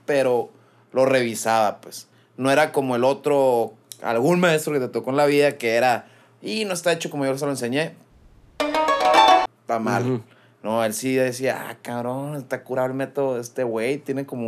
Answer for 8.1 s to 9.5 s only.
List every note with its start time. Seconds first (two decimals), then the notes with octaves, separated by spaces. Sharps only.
8.60 D4
8.74 D#4
8.88 C#5
9.00 B2 F#3
9.14 E4 G4 G#4 A5
9.28 E4 F#4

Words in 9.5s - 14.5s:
está mal. No, él sí decía, ah, cabrón, está curado el método de este güey, tiene como